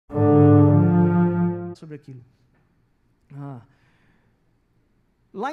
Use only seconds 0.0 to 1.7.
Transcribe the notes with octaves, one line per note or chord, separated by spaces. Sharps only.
G#2 D3
F3